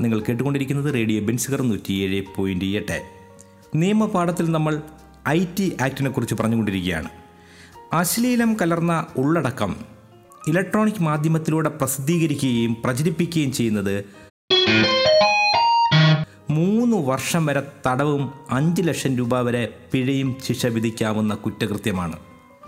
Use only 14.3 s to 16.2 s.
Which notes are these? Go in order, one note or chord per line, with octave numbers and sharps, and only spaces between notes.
F#4
A2
C5
D#5
G#5
A#5
D#3